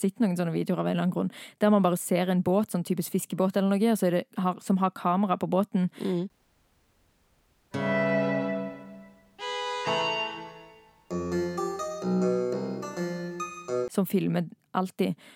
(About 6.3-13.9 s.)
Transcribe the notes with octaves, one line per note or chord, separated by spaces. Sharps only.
C#3 G3 B4 E5
G#4 B4
E3 A3 A5 A#5
F2
F3
G4
D#5
B1
B2
C2
D4
F3
D#6
B2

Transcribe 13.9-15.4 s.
som filmer alltid.